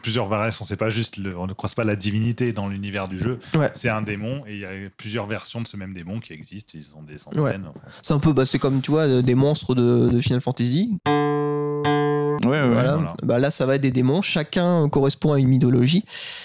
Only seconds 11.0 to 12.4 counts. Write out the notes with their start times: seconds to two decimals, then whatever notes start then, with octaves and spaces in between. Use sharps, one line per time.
11.06 D3
11.84 D3